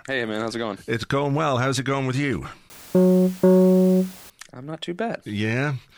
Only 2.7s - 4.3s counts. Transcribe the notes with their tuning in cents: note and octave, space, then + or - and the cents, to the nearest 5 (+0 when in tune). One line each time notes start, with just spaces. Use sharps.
F#3 -15
F#3 +0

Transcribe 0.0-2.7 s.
Hey, man, how's it going? It's going well. How's it going with you?